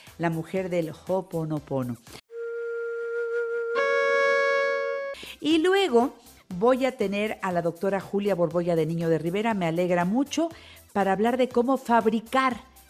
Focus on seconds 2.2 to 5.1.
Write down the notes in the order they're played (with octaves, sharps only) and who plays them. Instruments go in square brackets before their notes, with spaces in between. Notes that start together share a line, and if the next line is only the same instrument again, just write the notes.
[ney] A#4
[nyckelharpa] C#5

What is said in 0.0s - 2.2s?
la mujer del Hoponopono.